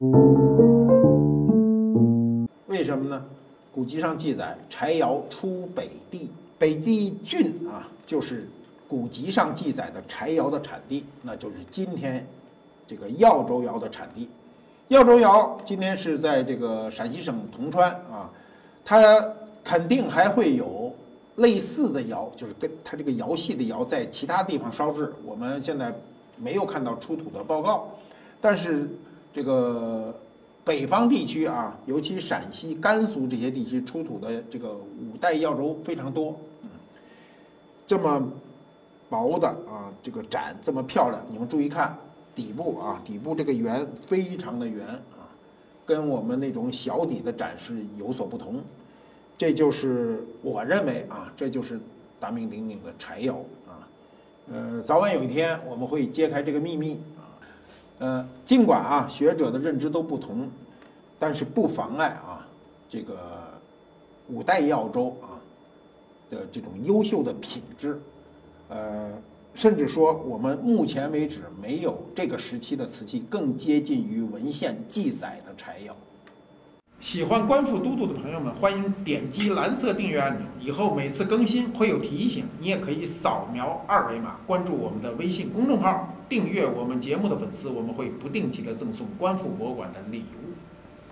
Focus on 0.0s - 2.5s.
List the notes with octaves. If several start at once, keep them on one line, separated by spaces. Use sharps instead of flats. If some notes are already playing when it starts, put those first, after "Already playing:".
Already playing: C3
C#2 A4
A4
A#3 A#4
C5
D2
A3
A#2